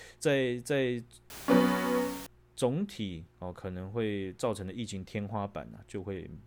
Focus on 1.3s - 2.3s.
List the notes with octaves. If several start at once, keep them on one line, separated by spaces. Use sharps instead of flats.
F#3 B3 C#4